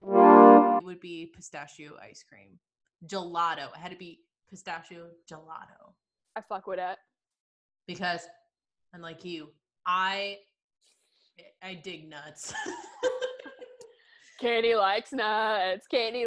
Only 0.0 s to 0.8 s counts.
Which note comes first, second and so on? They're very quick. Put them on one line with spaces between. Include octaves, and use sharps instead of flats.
G3 A#3 F4 D4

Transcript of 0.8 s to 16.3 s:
would be pistachio ice cream, gelato. It had to be pistachio gelato I fuck with it. because, unlike you, I I dig nuts. Katie likes nuts. Katie